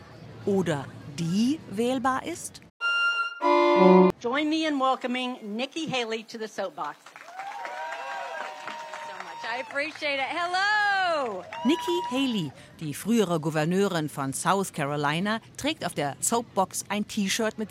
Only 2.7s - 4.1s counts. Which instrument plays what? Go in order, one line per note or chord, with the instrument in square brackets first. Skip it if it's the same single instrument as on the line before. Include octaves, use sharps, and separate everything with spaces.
[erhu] F6
[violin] D4 F4 [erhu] B5
[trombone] F#3